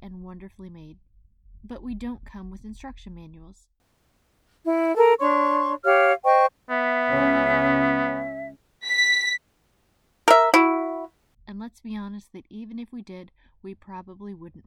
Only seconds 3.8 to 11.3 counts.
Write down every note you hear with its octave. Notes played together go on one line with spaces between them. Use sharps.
E4
A4 A#4
D4 C#5 C6 C#6
G4 C#5 F5 F6
C5 D#5 G5 C#6
B3 E5
C#2 C#3 C#4
B6
A#4 E5
E4 F#4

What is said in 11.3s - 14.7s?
and let's be honest that even if we did, we probably wouldn't